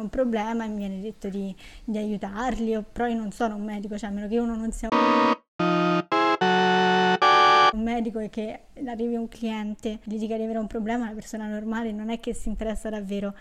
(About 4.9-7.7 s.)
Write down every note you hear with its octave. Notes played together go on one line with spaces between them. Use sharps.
A#3 B3 C#4 D#4
F3 D#4
E4 G#4 C5
F#3 F#4 A4
F#4 A4 D5 G5 G#5 D6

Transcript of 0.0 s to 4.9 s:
un problema e mi viene detto di, di aiutarli, o, però io non sono un medico, cioè a meno che uno non sia